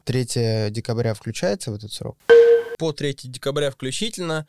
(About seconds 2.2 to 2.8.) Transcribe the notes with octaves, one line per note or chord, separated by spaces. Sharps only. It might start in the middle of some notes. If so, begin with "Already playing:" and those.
A#4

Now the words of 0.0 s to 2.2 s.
3 декабря включается в этот срок?